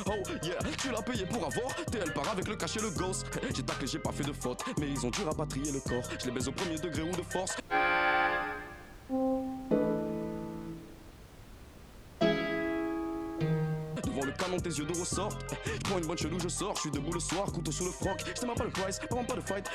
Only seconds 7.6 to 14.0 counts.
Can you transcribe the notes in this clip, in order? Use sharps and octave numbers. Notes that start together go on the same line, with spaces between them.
F3 D4 G#4 G5 G#6
C4
E3 A3 D4 A4 B4 D#5
C#4 E4 G#4 E5
D#3